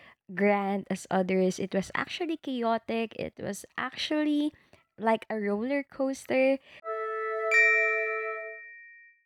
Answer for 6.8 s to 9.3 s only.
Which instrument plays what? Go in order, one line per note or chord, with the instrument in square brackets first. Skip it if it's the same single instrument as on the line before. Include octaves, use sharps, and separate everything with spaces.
[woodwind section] A4 E5
[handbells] A#6 D7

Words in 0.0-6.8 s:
grand as others. It was actually chaotic. It was actually like a roller coaster.